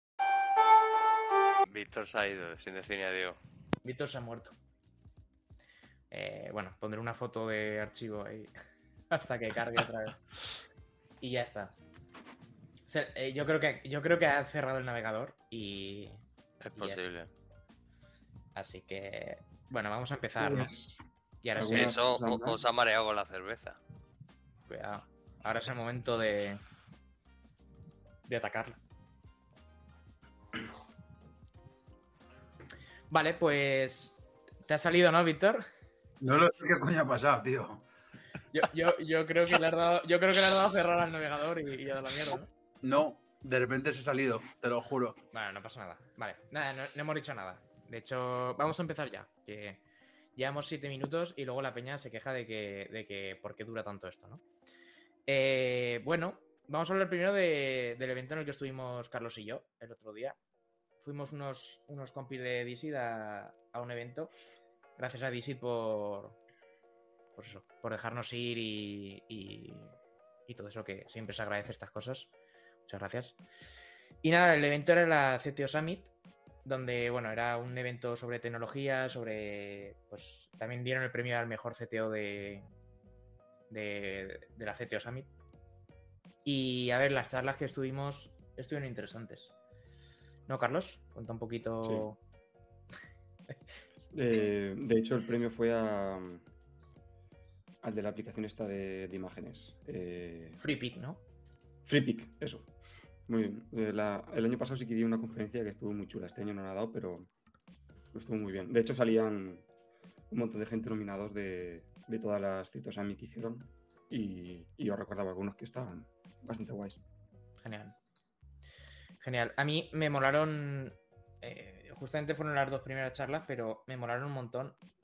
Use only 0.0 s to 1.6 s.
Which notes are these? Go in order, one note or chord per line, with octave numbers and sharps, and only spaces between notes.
G5
A4
A4
G4